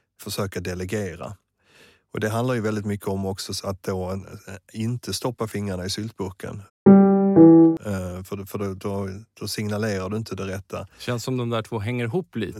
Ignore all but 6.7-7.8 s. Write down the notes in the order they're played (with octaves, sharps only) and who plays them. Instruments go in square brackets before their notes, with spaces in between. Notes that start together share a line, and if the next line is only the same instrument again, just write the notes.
[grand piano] G3
E3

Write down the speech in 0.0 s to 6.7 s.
försöka delegera. Och det handlar ju väldigt mycket om också att då eh, inte stoppa fingrarna i syltburken.